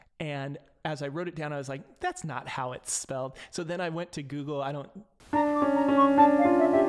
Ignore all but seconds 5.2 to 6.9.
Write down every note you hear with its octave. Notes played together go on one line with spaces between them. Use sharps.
D4 A#5
D6
C#4
A#5
C#4
C#6
D4 A5
F5
F4
E5
G4 E5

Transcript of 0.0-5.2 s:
And as I wrote it down, I was like, that's not how it's spelled. So then I went to Google. I don't